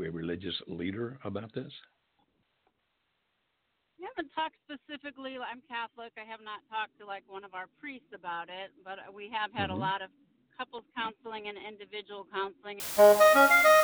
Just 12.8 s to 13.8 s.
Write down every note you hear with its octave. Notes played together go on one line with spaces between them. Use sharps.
G#3
D#5
C#4
F5
D#5